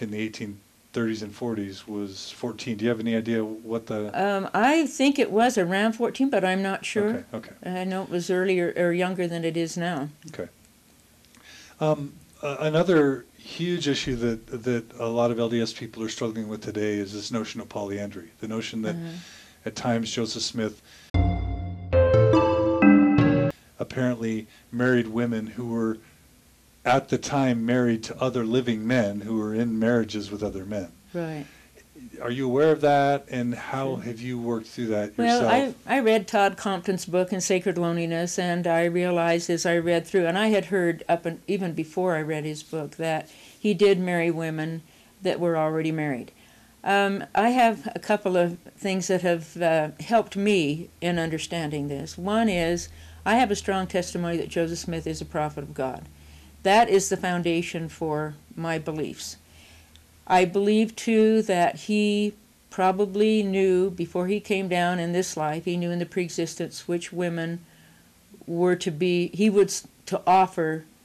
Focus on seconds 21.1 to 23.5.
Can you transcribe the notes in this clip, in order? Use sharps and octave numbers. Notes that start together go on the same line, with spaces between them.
A#1 F#2 F5
F2 C5
A#2 A4
E4 A5 B5 D6
G#3 D4
B2 D#3 C#5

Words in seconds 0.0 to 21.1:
in the 1830s and 40s was 14. Do you have any idea what the? Um, I think it was around 14, but I'm not sure. Okay. Okay. I know it was earlier or younger than it is now. Okay. Um, uh, another huge issue that that a lot of LDS people are struggling with today is this notion of polyandry. The notion that mm-hmm. At times Joseph Smith